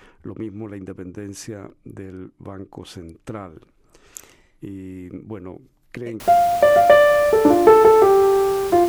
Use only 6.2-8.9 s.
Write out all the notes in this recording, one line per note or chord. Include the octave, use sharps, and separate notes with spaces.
F5
D5
F5
D5
A4
D4
F4
A4
A4
G4
F4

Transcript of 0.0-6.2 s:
Lo mismo la independencia del Banco Central. Y bueno, creen eh.